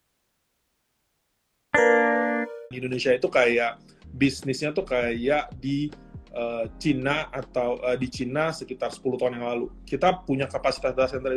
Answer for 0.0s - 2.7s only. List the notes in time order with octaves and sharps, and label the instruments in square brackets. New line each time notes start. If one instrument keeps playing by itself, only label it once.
[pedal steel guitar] A#3 D4 [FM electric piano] A#4 B4 D5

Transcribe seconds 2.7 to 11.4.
Indonesia itu kayak bisnisnya tuh kayak di uh, Cina atau uh, di Cina sekitar 10 tahun yang lalu. Kita punya kapasitas data center